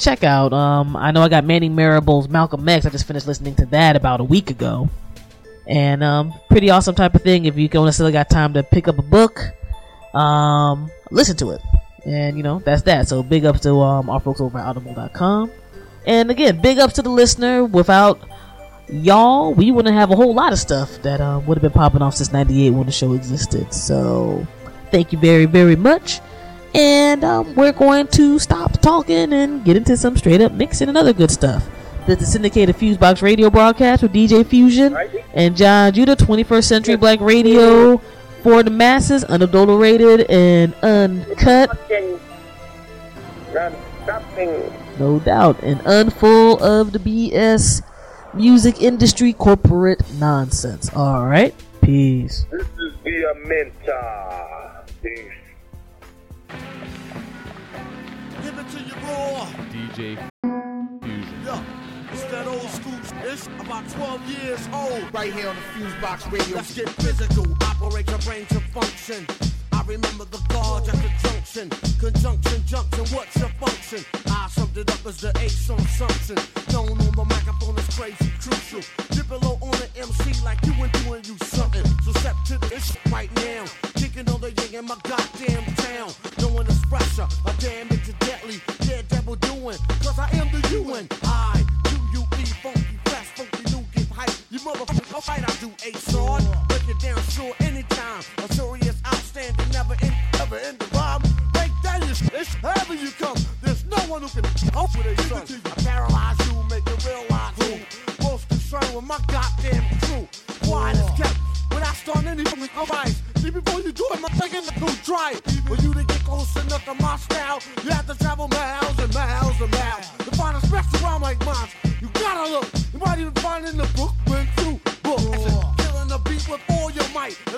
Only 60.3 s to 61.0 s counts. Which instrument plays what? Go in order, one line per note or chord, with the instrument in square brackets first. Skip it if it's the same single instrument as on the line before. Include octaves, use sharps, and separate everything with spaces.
[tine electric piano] B3